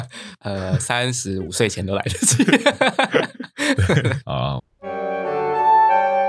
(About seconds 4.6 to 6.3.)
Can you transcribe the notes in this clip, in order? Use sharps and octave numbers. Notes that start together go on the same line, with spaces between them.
F#2 G3 C#5 G5
D3 F#4 A4
A5
G3 C#5 G5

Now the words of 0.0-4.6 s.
呃，三十五岁前都来得及。啊。